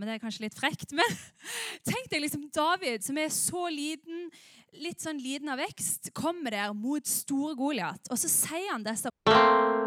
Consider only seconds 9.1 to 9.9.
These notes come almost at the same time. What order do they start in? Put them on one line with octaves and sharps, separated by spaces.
A3 A#3 C4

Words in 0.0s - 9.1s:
men det er kanskje litt frekt. Men tenk deg liksom David, som er så liten, litt sånn liten av vekst, kommer der mot store Goliat, og så sier han disse